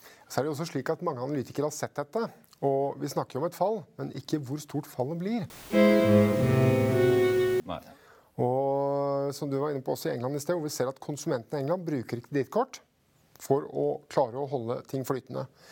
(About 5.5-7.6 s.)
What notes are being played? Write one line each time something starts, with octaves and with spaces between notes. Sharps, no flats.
G#3 E4 C5
G#2
E2 A2 C3
F#4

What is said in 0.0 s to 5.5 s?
Så er det jo også slik at Mange analytikere har sett dette. Og Vi snakker jo om et fall, men ikke hvor stort fallet blir.